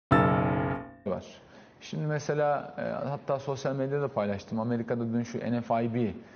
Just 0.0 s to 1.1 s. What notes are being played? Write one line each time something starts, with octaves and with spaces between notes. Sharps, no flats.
F#1 B1 D#4 A#4 E6 A6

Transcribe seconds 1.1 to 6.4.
var. Şimdi mesela e, hatta sosyal medyada paylaştım. Amerika'da dün şu NFIB